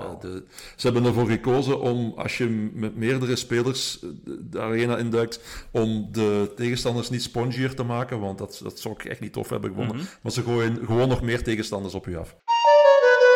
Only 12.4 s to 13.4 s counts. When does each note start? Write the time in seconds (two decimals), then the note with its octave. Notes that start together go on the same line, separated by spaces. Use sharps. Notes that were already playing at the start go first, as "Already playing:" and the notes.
12.48 A#5
12.66 D5
12.83 C#5
13.01 B4
13.19 B4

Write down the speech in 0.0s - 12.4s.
Eh, de, ze hebben ervoor gekozen om, als je met meerdere spelers eh, de, arena induikt, om de tegenstanders niet spongier te maken, want dat, dat zou ik echt niet tof hebben gevonden. Mhm. Maar ze gooien gewoon nog meer tegenstanders op je af.